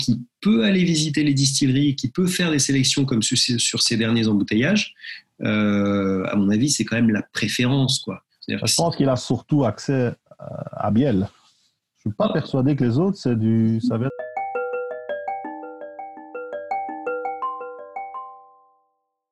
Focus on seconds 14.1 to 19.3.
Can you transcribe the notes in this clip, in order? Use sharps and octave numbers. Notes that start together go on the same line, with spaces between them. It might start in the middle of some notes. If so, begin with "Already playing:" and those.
Already playing: B4
D#5
G5
B4
B4
D#5
D5
G5
D#4
B4
D5
G5
D#4
B4
D5
G5
D#4
B4
G5
C6
B4
D5
G5
C6